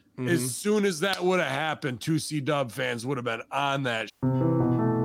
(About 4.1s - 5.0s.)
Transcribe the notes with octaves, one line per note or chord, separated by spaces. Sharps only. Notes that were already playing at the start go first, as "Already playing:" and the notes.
C3
E3
B2
A3